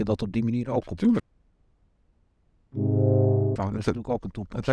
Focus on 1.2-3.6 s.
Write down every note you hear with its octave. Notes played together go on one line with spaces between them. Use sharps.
G#2 C3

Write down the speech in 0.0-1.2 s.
dat op die manier ook op Tuurlijk.